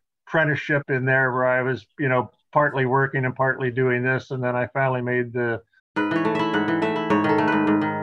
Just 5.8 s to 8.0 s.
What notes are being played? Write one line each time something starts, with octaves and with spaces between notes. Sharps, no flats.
G#2 B4
E3 C#5
A3
E4 E5
G#2 F#5
E3
A3 E5
E4
G#2 C#5
D#3 A4
A3
G#2 B4
G#2
D#3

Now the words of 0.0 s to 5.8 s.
apprenticeship in there where I was, you know, partly working and partly doing this. And then I finally made the